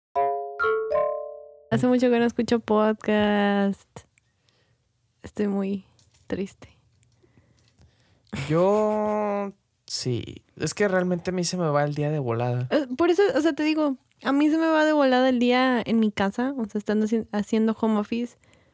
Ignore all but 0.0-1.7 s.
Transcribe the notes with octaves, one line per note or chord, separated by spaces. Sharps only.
G#4 C#5 F5 B5
A4 C#6 E6 F6
D5 D#5 F5 C6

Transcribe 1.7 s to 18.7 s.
Hace mucho que no escucho podcast. Estoy muy triste. Yo... Sí, es que realmente a mí se me va el día de volada. Eh, por eso, o sea, te digo, a mí se me va de volada el día en mi casa, o sea, estando haciendo home office,